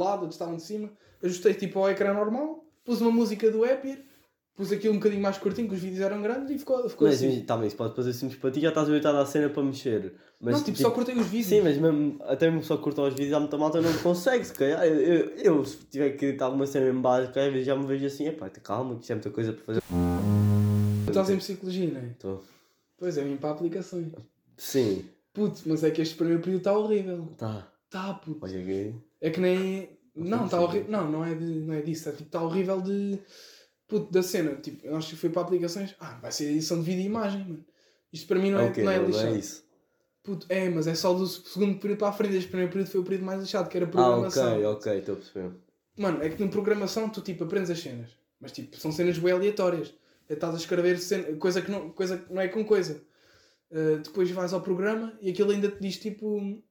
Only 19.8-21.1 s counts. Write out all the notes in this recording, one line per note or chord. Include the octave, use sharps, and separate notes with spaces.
F2
G#2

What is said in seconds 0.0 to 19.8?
lado, outros estavam de cima. Ajustei tipo ao ecrã normal, pus uma música do Epier, pus aquilo um bocadinho mais curtinho, que os vídeos eram grandes e ficou, ficou Mas assim. tá, mas isso pode fazer simples para ti, já estás habituado à cena para mexer. Mas, não, tipo, só cortei os vídeos. Sim, mas mesmo, até mesmo só cortar os vídeos, há muita malta não consegue, se calhar. Eu, eu, eu, se tiver que editar alguma cena mesmo básica, às vezes já me vejo assim, epá, calma, que isto é muita coisa para Tu fazer.